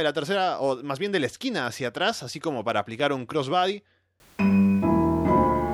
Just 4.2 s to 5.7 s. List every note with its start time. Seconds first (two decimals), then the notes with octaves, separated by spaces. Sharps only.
4.39 G2 D#7
4.82 E1 A#3 E4
5.25 D2 A#2 F3 D#5 B5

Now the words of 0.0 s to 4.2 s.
de la tercera, o más bien de la esquina hacia atrás, así como para aplicar un crossbody.